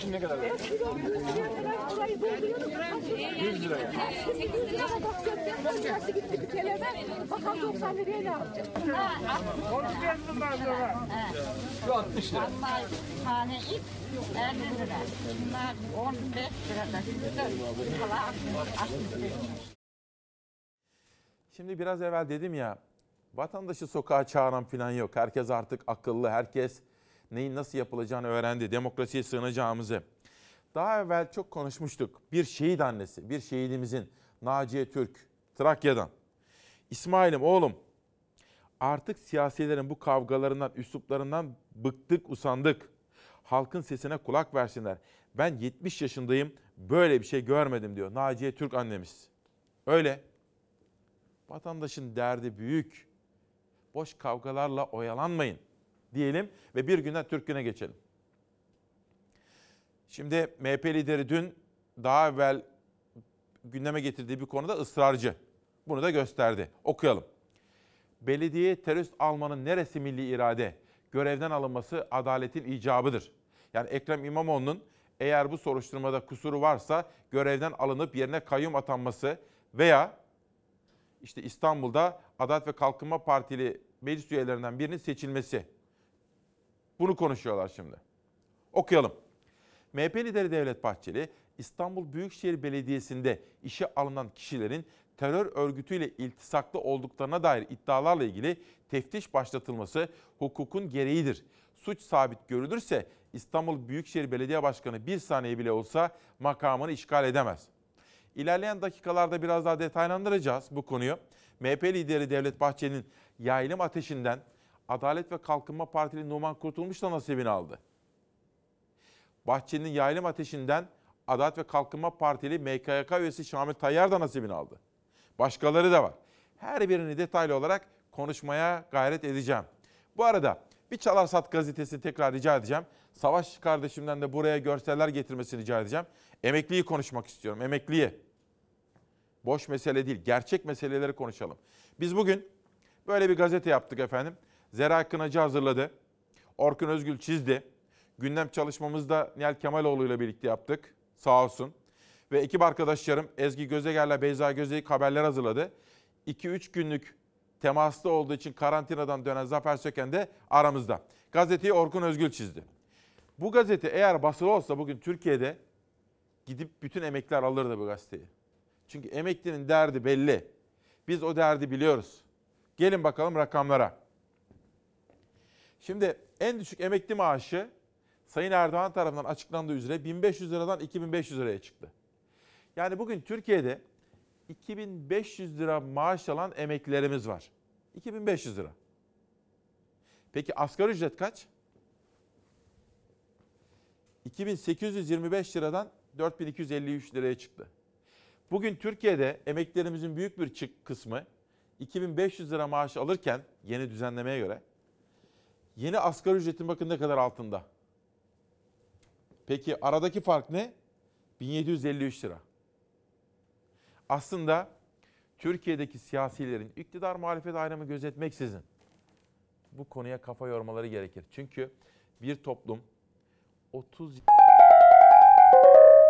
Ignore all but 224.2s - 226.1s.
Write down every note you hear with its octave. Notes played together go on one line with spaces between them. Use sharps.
G#5
G5
F#5
F5
E5
F5
F#5
G5
G#5
G5
F#5
C5
C#5
D#5